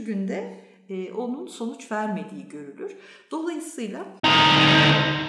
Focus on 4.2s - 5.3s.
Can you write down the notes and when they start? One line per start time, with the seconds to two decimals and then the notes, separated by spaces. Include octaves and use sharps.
4.24 D2 D#4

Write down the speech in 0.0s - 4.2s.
günde e, onun sonuç vermediği görülür. Dolayısıyla